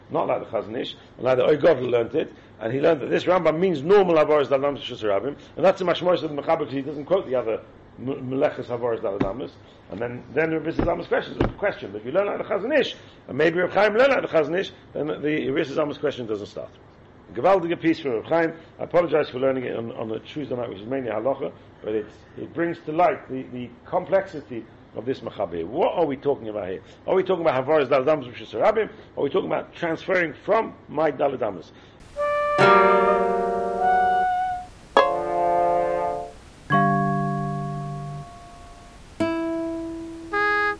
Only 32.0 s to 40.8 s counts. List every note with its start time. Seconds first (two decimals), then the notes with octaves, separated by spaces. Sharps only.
32.17 D5
32.58 F#3 G3 A#3
33.78 F#5
34.97 D3 F3 C5 C#5
36.70 D3 G3 F5 C#6 G#6
39.20 E4
40.33 G#4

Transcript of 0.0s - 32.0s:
not like the Chazon Ish, and like the Oigovl learned it, and he learned that this Rambam means normal Avaris Daladamas Shusarabim, and that's the Mashmoris of the Mechaber because he doesn't quote the other Melechus Avaris Daladamas, and then, then Rabbi Zalman's question is a question, but if you learn like the Chazon Ish, and maybe Rabbi Chaim learned like the Chazon Ish, then the Rabbi Zalman's question doesn't start. Gewaltige piece from Chaim. I apologize for learning it on, on a Tuesday night, which is mainly halacha, but it, it brings to light the, the complexity of this machaber. What are we talking about here? Are we talking about havaras daladamas is Are we talking about transferring from my daladamas?